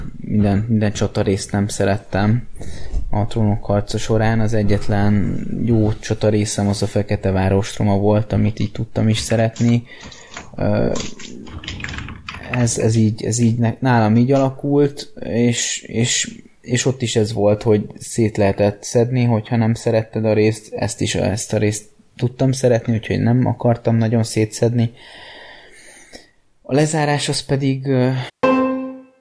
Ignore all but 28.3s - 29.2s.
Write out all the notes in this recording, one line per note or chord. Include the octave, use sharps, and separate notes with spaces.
C4 C5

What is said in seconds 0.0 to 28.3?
minden, minden csata részt nem szerettem a trónok harca során. Az egyetlen jó csata részem az a Fekete Várostroma volt, amit így tudtam is szeretni. Ez, ez így, ez így nálam így alakult, és, és, és ott is ez volt, hogy szét lehetett szedni, hogyha nem szeretted a részt, ezt is ezt a részt tudtam szeretni, úgyhogy nem akartam nagyon szétszedni. A lezárás az pedig